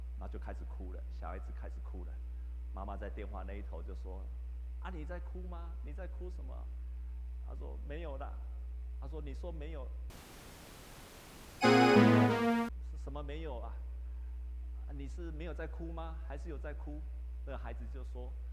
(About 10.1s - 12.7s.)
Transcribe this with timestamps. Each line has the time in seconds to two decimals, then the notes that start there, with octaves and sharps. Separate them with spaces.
11.61 A#2 C4 G#4 F#5 D#7
11.95 A2 G#3 B3
12.29 A#3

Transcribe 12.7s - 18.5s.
是什么没有啊？你是没有在哭吗？还是有在哭？”那孩子就说